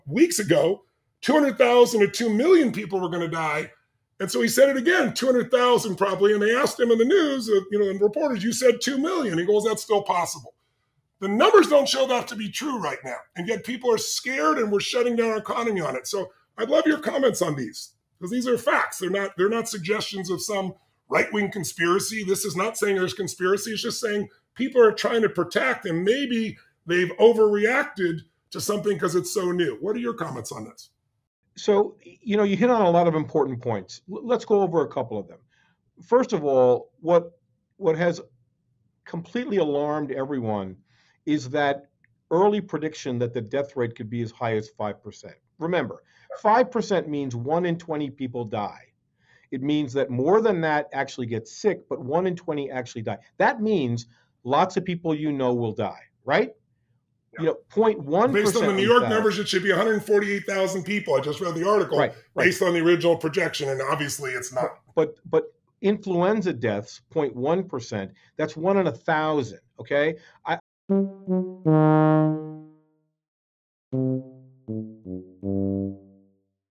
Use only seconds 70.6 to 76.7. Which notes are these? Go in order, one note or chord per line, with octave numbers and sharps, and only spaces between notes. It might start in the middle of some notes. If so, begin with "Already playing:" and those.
G3
F#3
D#3
C3
A2
F#2
G2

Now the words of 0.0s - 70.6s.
weeks ago, 200,000 to 2 million people were going to die. And so he said it again, 200,000 probably. And they asked him in the news, uh, you know, and reporters, you said 2 million. He goes, that's still possible. The numbers don't show that to be true right now. And yet people are scared and we're shutting down our economy on it. So I'd love your comments on these because these are facts. They're not, they're not suggestions of some right wing conspiracy. This is not saying there's conspiracy. It's just saying people are trying to protect and maybe they've overreacted to something because it's so new. What are your comments on this? So, you know, you hit on a lot of important points. Let's go over a couple of them. First of all, what what has completely alarmed everyone is that early prediction that the death rate could be as high as 5%. Remember, 5% means 1 in 20 people die it means that more than that actually get sick, but one in 20 actually die. That means lots of people you know will die, right? You know, 0.1 Based on the New York numbers, it should be 148,000 people. I just read the article right, right. based on the original projection, and obviously it's not. But but influenza deaths, 0.1%, that's one in a thousand. Okay. I,